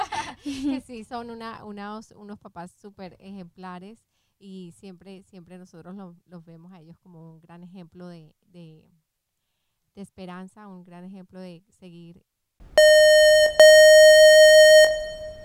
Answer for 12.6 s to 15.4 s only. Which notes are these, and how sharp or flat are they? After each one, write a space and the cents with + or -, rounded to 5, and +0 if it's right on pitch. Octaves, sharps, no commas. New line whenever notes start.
D#5 -25
D#5 -10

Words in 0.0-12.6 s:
que sí son una, unos, unos papás súper ejemplares y siempre, siempre nosotros lo- los vemos a ellos como un gran ejemplo de, de, de esperanza, un gran ejemplo de seguir